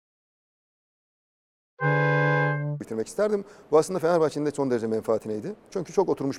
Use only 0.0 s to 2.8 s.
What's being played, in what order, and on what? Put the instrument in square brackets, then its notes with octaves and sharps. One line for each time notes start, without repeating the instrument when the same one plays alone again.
[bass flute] D3 [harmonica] G#4 B4 [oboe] C5